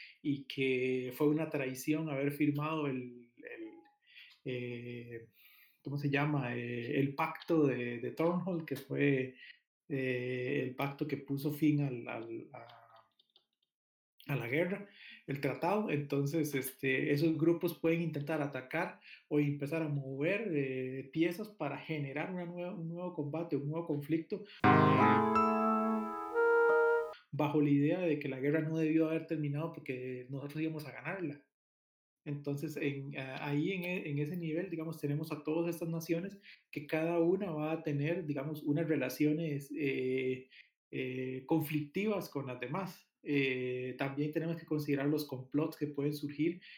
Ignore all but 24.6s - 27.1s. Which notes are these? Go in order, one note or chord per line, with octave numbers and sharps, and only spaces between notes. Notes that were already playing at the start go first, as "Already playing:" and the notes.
G#2 C3 D#3 F#5 C6
A3 E4 G#4 A4
E6
A#4
D#5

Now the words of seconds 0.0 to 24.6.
y que fue una traición haber firmado el, el eh, ¿cómo se llama? Eh, el pacto de, de que fue eh, el pacto que puso fin al, al, a, la guerra, el tratado. Entonces, este, esos grupos pueden intentar atacar o empezar a mover eh, piezas para generar un nuevo combate, un nuevo conflicto,